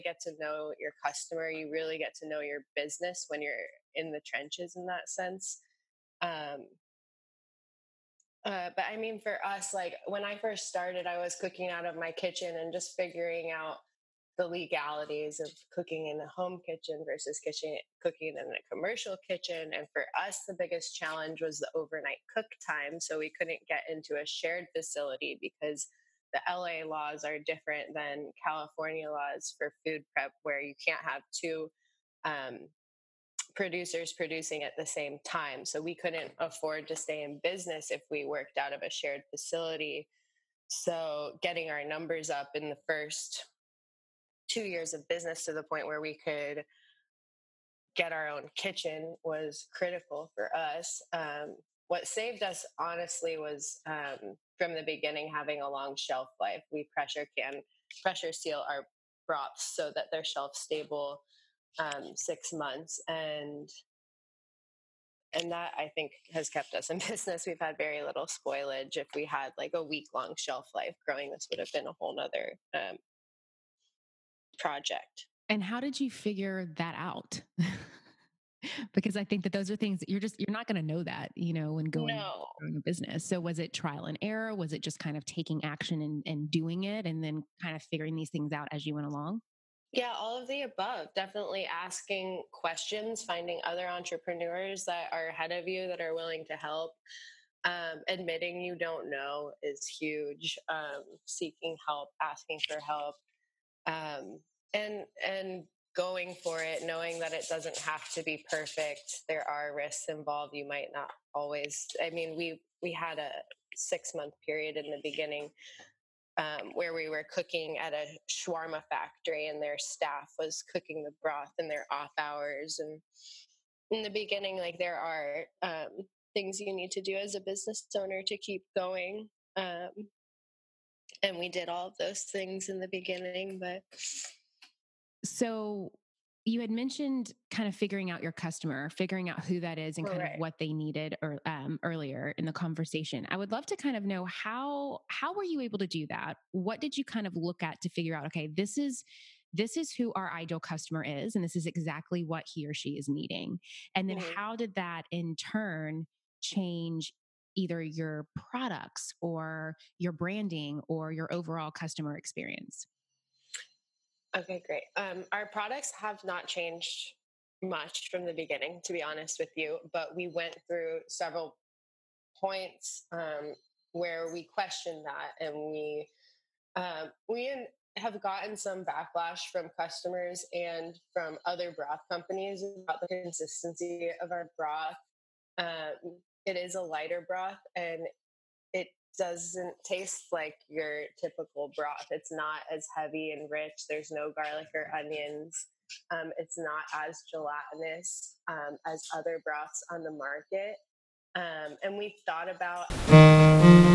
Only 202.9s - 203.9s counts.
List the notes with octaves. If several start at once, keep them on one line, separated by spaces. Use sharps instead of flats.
D#3
F3